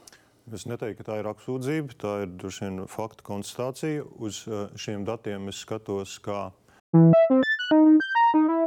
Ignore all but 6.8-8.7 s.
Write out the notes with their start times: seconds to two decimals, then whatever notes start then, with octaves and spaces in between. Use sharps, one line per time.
6.93 E3
7.13 E5
7.30 C4
7.43 A6
7.59 F#6
7.71 D#4
7.85 D#4
8.00 G6
8.15 A#5
8.34 D#4
8.48 E4